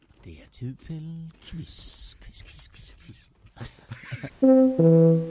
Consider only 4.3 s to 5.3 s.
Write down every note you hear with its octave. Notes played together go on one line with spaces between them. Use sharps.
C4
E3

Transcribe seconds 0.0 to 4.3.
Det er tid til quiz, quiz, quiz, quiz, quiz.